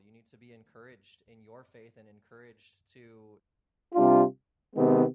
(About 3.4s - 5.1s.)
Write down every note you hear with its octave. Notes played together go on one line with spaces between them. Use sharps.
C3 G3 D4 F4
C3 D#3 G#3 B3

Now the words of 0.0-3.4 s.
You need to be encouraged in your faith and encouraged to